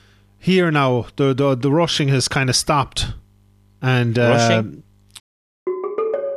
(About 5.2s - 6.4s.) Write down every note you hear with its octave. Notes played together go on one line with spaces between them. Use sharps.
F#4
G#4
A4
C#5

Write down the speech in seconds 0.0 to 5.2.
here now the, the the rushing has kind of stopped, and uh, Rushing?